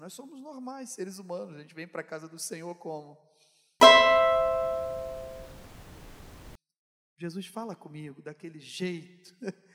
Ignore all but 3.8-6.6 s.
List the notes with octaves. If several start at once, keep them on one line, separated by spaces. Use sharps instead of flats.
C5 E5 B5